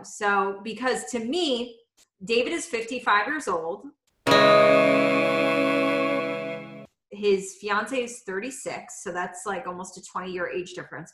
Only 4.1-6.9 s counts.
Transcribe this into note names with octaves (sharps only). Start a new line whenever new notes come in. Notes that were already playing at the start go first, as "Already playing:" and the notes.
C#3 E3 G#3 C#4 C#5